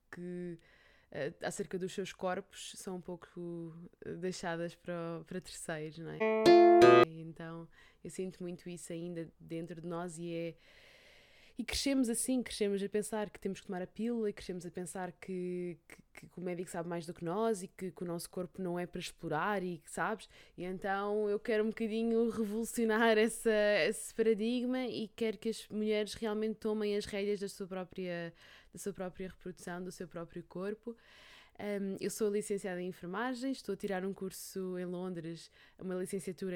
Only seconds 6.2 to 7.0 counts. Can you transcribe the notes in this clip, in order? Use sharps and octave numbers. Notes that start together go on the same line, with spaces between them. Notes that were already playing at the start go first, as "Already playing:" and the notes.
Already playing: A3
F4
B2